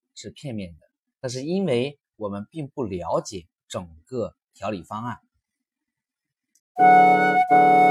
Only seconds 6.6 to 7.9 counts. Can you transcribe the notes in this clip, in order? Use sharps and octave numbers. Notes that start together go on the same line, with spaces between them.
E2 D3 F#3 F#5
E2 D3 F#3 F#5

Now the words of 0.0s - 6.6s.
是片面的，那是因为我们并不了解整个调理方案。